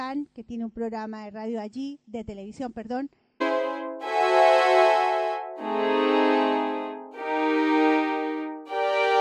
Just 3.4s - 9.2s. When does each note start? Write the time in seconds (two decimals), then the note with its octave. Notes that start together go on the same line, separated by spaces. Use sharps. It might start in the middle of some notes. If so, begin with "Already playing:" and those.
Already playing: C#4 E4 G#4 C5
4.05 F#4 A4 C5 E5 G#5
5.61 A3 C4 D#4 G#4
7.16 D#4 G4 A#4
8.71 G4 A#4 D5 G5